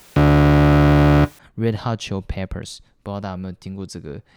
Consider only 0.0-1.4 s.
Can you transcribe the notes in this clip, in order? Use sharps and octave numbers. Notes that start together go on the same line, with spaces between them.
D2